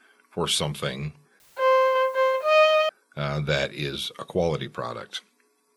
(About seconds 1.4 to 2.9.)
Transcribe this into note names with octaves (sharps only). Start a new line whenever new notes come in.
C5
C5
D#5